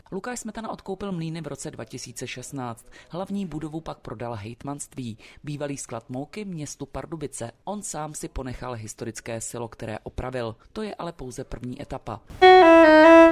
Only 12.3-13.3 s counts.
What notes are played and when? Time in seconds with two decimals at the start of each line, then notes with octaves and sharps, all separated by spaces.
12.42 F#4
12.63 E4
12.84 D#4
13.04 E4